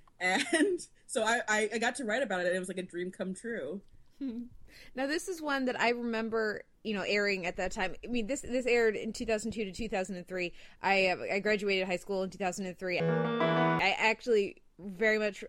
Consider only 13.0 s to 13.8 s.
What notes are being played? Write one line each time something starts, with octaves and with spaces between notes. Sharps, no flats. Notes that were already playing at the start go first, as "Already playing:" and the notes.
Already playing: E2 E3
A#3
A#3
E2 E3 E4
B3